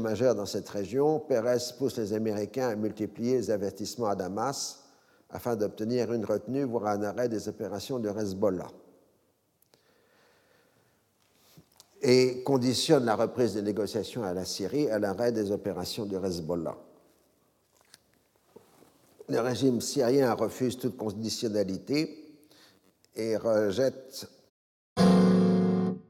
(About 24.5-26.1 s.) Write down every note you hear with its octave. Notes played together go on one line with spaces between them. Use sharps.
F#2 A2 E3 F#3 A#3 C4